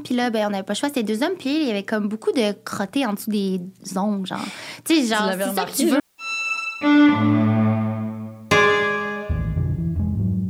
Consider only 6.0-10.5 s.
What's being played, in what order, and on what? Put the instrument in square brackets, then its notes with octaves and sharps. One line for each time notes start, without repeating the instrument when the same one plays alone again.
[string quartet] E6
D4
A2
[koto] G#3 G#4 D5
[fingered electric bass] A1 D#2
F2 B2 D3 F3
E3
F1 F2 A2 G#3
G#2 F#3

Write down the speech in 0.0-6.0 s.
Puis là, ben, on n'avait pas le choix, c'était deux hommes. Puis il y avait comme beaucoup de crottés en dessous des ongles, genre. Tu sais, genre, c'est ça que tu veux.